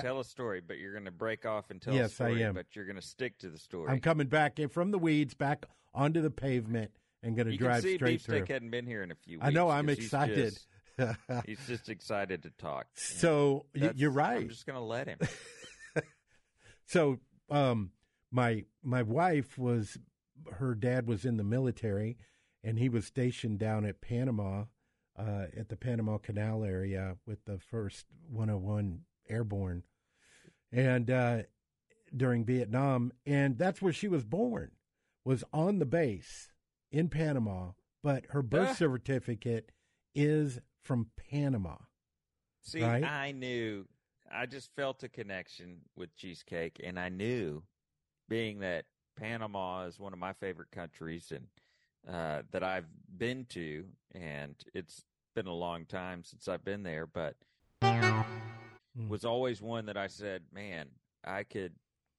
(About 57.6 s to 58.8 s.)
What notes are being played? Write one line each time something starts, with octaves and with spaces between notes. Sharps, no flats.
A#2 G4
A2 F#4